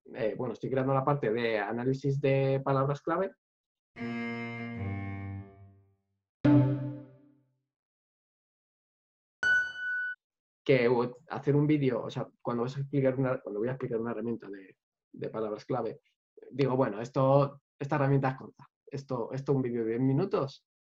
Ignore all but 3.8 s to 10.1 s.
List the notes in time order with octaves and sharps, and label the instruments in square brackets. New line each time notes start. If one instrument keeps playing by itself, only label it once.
[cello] A#2 A#3
G2
[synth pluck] C3 D4
[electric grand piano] F#6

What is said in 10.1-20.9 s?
que hacer un vídeo, o sea, cuando, vas a explicar una, cuando voy a explicar una herramienta de, palabras clave, digo, bueno, esto, esta herramienta es corta, esto, esto un vídeo de 10 minutos